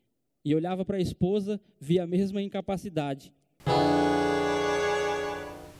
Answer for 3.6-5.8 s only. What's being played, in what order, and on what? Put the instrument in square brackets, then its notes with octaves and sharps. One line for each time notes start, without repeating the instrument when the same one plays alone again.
[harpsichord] F2 B3 E4 [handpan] D3 [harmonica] D4 B4 C#5 [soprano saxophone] G#4